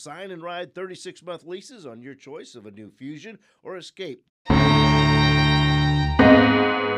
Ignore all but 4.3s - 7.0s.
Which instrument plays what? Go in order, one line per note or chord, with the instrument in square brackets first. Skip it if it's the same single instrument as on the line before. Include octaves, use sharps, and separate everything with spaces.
[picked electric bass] D2 [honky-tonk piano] A2 [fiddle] G5 A#5
[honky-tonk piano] G#2 B3 A#6 [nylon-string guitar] C4 D#5 F5